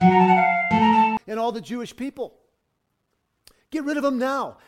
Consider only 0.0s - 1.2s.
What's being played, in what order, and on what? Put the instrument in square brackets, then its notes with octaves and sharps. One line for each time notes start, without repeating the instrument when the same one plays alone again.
[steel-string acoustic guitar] F#3 [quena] F#5
[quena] A#5
A5
F#5
F5
[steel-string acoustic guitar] A3 [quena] A5
[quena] A#5
A5